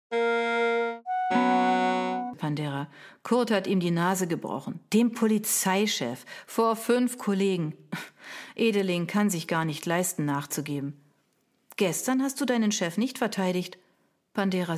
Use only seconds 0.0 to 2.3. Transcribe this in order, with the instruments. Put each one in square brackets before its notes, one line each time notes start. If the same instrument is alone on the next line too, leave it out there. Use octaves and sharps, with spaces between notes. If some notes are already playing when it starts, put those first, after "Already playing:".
[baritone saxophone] A#3 [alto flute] A#4
[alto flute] F#5
[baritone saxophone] F#3 [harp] B3 C#4